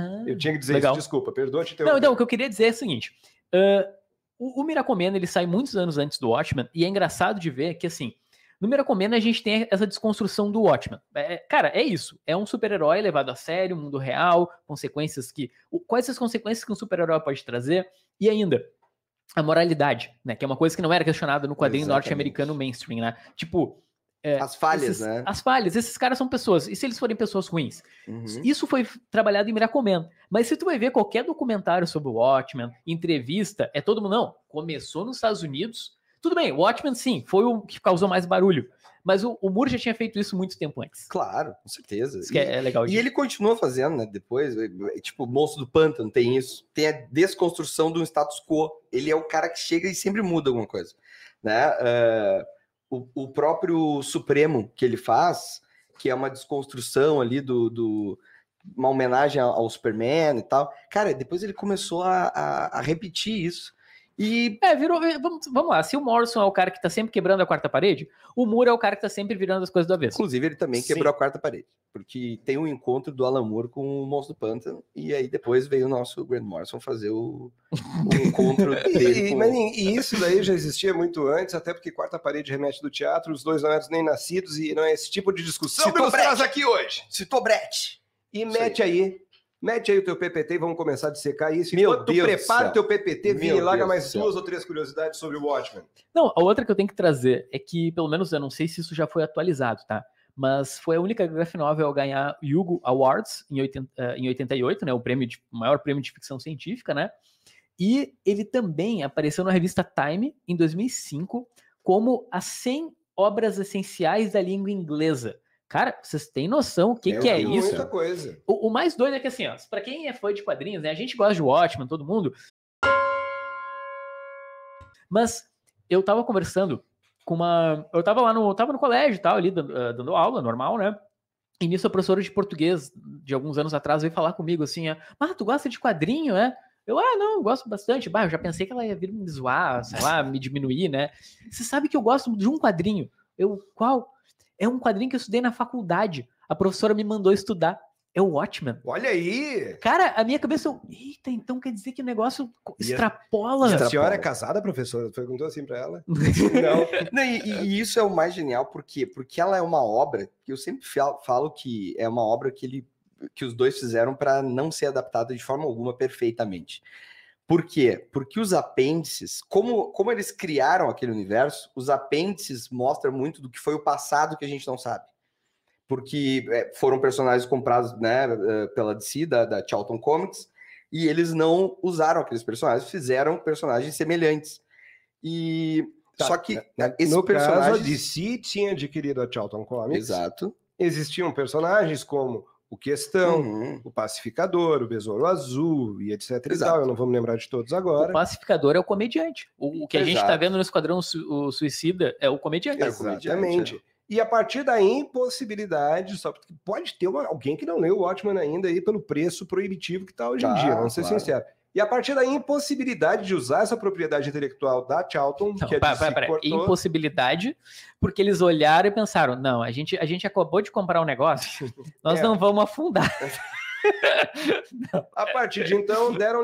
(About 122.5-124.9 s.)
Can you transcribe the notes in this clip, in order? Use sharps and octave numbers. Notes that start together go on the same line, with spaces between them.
C#5 C6 F6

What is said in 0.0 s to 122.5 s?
Ah, Eu tinha que dizer legal. isso, desculpa, perdoa te Não, interromper. então, o que eu queria dizer é o seguinte: uh, o, o Miracle Man, ele sai muitos anos antes do Watchmen, e é engraçado de ver que, assim, no Miracle Man a gente tem essa desconstrução do Watchmen. É, cara, é isso. É um super-herói levado a sério, mundo real, consequências que. o- quais as consequências que um super-herói pode trazer? E ainda, a moralidade, né? Que é uma coisa que não era questionada no quadrinho norte-americano mainstream, né? Tipo. é, As falhas, esses- né? As falhas, esses caras são pessoas. E se eles forem pessoas ruins? Uhum. Isso foi trabalhado em Miracle Man. Mas se tu vai ver qualquer documentário sobre o Watchmen, entrevista, é todo mundo, não, começou nos Estados Unidos. Tudo bem, o Watchmen sim, foi o que causou mais barulho. Mas o, o Moore já tinha feito isso muito tempo antes. Claro, com certeza. Isso é, é legal E ele continua fazendo, né? Depois, é, é, tipo, Monstro do Pântano tem isso. Tem a desconstrução do status quo. Ele é o cara que chega e sempre muda alguma coisa, né? É, o, o próprio Supremo que ele faz, que é uma desconstrução ali do, do- uma homenagem ao, ao Superman e tal. Cara, depois ele começou a, a- a repetir isso. E É, virou. é, Vamos, vamos lá, se o Morrison é o cara que tá sempre quebrando a quarta parede, o Moore é o cara que tá sempre virando as coisas do avesso. Inclusive, ele também Sim. quebrou a quarta parede. Porque tem um encontro do Alan Moore com o Monstro do Pântano. E aí depois veio o nosso Grant Morrison fazer o, o encontro dele. E, com- mas, e isso daí já existia muito antes, até porque quarta parede remete do teatro, os dois não eram nem nascidos, e não é esse tipo de discussão Citou que nos traz aqui hoje. Citou Brett. E mete aí. Mete aí o teu PPT e vamos começar a dissecar isso. Meu Enquanto tu Deus do prepara o teu PPT, Vini, larga mais duas ou três curiosidades sobre o Watchmen. Não, a outra que eu tenho que trazer é que, pelo menos eu não sei se isso já foi atualizado, tá? Mas foi a única graphic novel a ganhar Hugo Awards em, 80, eh, em 88, né? O prêmio de, maior prêmio de ficção científica, né? E ele também apareceu na revista Time em 2005 como as 100 obras essenciais da língua inglesa. Cara, vocês têm noção o que, que é isso? Muita coisa. O, o mais doido é que, assim, ó, pra quem é fã de quadrinhos, né? A gente gosta de Watchmen, todo mundo,